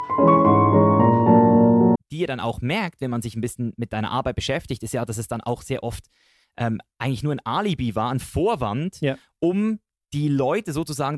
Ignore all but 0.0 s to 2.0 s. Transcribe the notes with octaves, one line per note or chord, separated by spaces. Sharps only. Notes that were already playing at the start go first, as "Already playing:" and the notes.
Already playing: B5
C6
E3 G#3 C#4
C#6
G#2 C6
E3 G#3 C#4 A#5
A#2 A#5
F#3 A#3 D4 A5
A#2
F#3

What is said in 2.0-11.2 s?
dir dann auch merkt, wenn man sich ein bisschen mit deiner Arbeit beschäftigt, ist ja, dass es dann auch sehr oft ähm, eigentlich nur ein Alibi war, ein Vorwand, Ja. um die Leute sozusagen